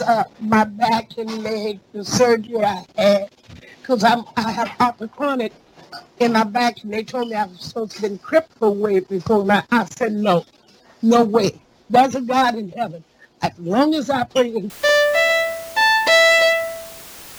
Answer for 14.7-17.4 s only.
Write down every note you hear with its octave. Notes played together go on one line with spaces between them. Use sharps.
D5
E5
A5
E5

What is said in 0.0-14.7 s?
uh, my back and leg, the surgery I had, because I have arthritis in my back, and they told me I was supposed to be crippled way before my. I said no, no way. There's a God in heaven. As long as I pray and